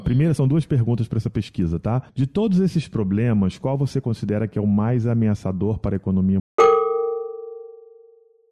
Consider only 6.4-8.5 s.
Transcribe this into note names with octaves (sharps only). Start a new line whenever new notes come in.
A4 A#4 G5 D6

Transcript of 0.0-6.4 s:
primeira são duas perguntas para essa pesquisa, tá? De todos esses problemas, qual você considera que é o mais ameaçador para a economia